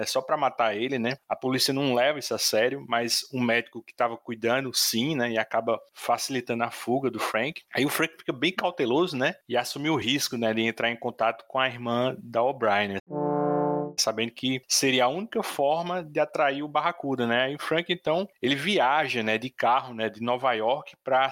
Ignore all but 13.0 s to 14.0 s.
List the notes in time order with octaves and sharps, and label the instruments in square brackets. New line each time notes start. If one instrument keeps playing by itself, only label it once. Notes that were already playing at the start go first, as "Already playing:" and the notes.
[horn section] D3 F3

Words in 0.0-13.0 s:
Só para matar ele, né? A polícia não leva isso a sério, mas o médico que estava cuidando, sim, né? E acaba facilitando a fuga do Frank. Aí o Frank fica bem cauteloso, né? E assume o risco, né? De entrar em contato com a irmã da O'Brien, né?